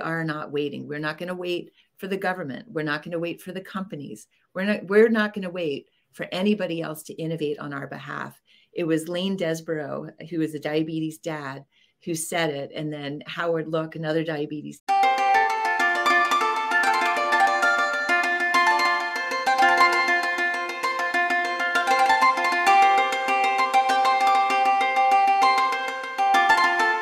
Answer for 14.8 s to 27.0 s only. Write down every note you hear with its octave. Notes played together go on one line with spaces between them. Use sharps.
G4
C5
G4
A4
A4
F4
F4 D6
D5
F4 D6
F4
D6
A4
A4
F4 A5
G5
A4
C6
F4 D6
D5
F4 A5
G5
D5
D5 F5
D5
D5
F4
F4
F4
F4 C6
D5 A5
C6
F4
F4
C5
C5
C5 G5
G5
F4
A5
C5 C6
C5 C6
F4
F4
F4
C5
C5
C5 C6
F4
F4
F4
C5
F4
C5 F5
G5
C5
G5
C5 A5
C5 C6
F4
C6
F4
G4 D6
C5
C5
C5
G4
C5
C5 C6
C5 G5
G4 G5
C5 C6
G4
D6
C5
G4
G4
C5
G4
G4
G4
C5 C6
C5
C5
C5
C5
G4
F4 D6
F4 A5
C6
F4
A4 A5